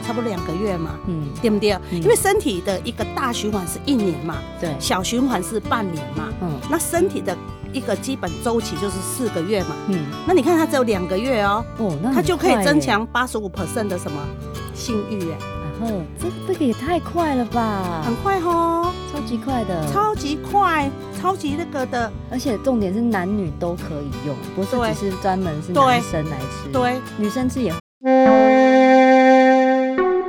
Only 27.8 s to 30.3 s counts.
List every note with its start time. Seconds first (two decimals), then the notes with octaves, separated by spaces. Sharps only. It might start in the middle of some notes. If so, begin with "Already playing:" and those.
28.03 C4
28.26 A3
29.98 F#4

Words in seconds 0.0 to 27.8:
差不多两个月嘛，嗯，对不对？因为身体的一个大循环是一年嘛，对，小循环是半年嘛，嗯，那身体的 一个基本周期就是四个月嘛，嗯，那你看它只有两个月哦，哦，那它就可以增强八十五 percent 的什么 性欲哎。嗯，这这个也太快了吧！很快哦，超级快的，超级快，超级那个的，而且重点是男女都可以用，不是只是专门是男生来吃，对，女生吃也会。